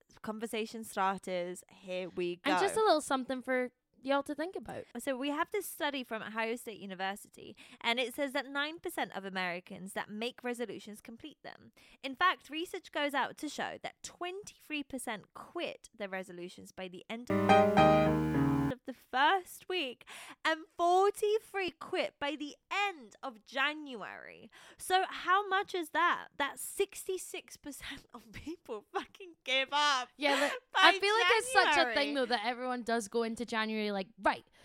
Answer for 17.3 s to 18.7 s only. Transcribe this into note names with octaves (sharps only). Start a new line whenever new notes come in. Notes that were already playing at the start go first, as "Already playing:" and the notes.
Already playing: G#2 G3
G#3 D#5 G5
D#2 D#5 G5
D#2
C#3